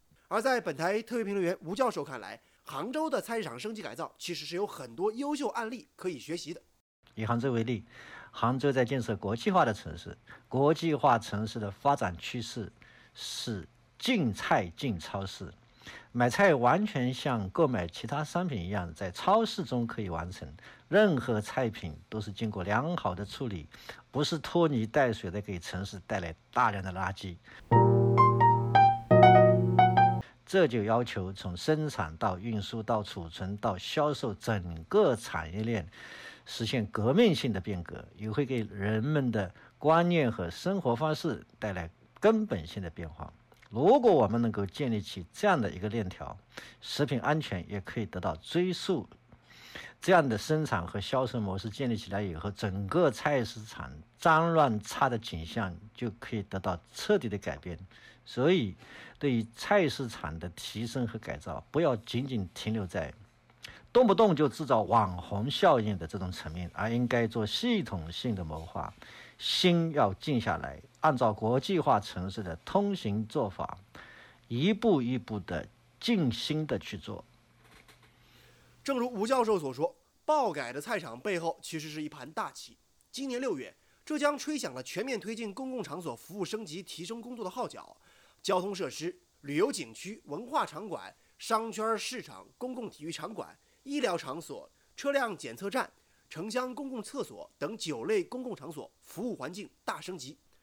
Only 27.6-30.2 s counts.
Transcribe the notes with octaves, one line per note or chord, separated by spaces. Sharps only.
A#2 G3 A#5
C6
A#5
G5
A#2 F#3 D#5
F#5
D#5
F#5
G5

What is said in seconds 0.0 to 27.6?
而在本台特约评论员吴教授看来，杭州的菜市场升级改造其实是有很多优秀案例可以学习的。以杭州为例，杭州在建设国际化的城市，国际化城市的发展趋势是进菜进超市，买菜完全像购买其他商品一样，在超市中可以完成。任何菜品都是经过良好的处理，不是拖泥带水的给城市带来大量的垃圾。